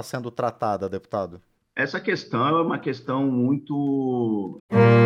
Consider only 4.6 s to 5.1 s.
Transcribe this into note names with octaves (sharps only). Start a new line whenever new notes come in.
A#2 G3 A#3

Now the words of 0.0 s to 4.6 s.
sendo tratada, deputado? Essa questão é uma questão muito,